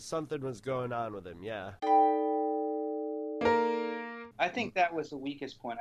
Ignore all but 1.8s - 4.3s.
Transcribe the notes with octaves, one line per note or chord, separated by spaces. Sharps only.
D#4 A4 D5 G5 B5
A#3 A#4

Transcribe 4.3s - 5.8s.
I think that was the weakest point.